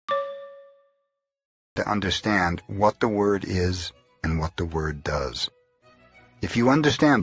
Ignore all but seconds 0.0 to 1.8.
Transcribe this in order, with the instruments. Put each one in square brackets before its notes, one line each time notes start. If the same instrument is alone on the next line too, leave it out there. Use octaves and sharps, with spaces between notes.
[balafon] C#5 D6